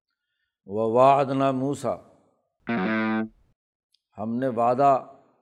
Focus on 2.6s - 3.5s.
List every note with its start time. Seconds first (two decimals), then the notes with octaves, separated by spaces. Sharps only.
2.69 A#2
2.77 F#2
2.85 A2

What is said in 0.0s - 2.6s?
وہ وادنا موسا